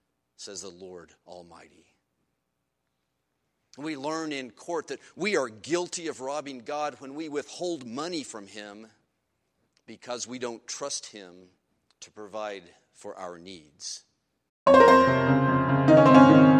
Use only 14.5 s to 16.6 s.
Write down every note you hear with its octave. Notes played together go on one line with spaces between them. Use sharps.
F2 C#5
C5
A#4
F2 C5
C3
C#3
F2
C#3
D#3 D#4
C#4
G#2 C4
C#4
D#3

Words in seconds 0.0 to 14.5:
says the Lord Almighty. We learn in court that we are guilty of robbing God when we withhold money from Him because we don't trust Him to provide for our needs.